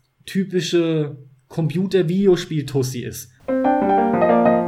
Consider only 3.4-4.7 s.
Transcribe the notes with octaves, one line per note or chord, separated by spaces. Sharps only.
C4
D4 G5
G3
G5
A#3
F3
D#5
A#3 D5
F3 D#5